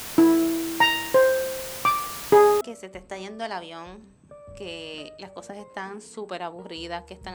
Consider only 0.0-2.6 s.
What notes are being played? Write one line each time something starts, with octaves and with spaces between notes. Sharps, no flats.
E4
A#5
C5
D6
G#4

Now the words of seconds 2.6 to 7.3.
que se te está yendo el avión, que las cosas están súper aburridas, que están